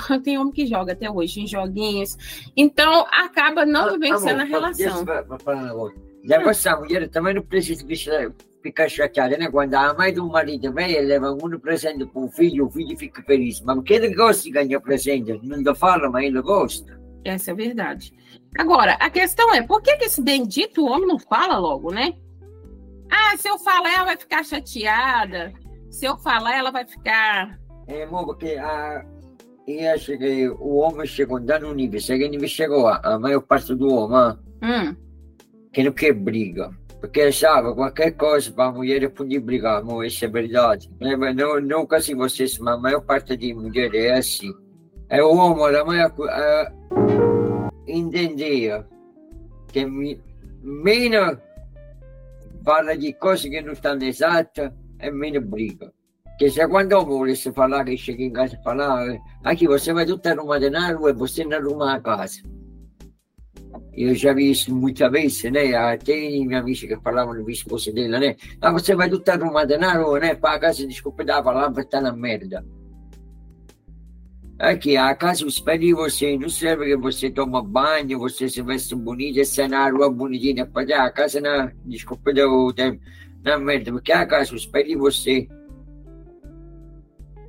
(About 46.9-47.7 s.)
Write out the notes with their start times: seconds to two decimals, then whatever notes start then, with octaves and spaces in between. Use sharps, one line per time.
46.91 F#4
46.96 A#1 G#2 F#3 G#4
47.18 A#4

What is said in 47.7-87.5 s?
entender que menos fala de coisas que não estão exatas, é menos briga. Che se quando volesse parlare, che sceglie in casa a parlare, anche você vai tutta a Roma denaro e você na Roma a casa. Eu já vi isso muitas vezes, né? Até minha amici che parlavano di sposi della, né? Ma você vai tutta a Roma denaro, né? Para a casa, desculpa, dá a palavra, tá na merda. Aqui, a casa, os pés de você, não serve que você toma banho, você se veste bonita, sai na rua bonitinha, para a casa, na, desculpa, na merda, porque a casa, os pés de você,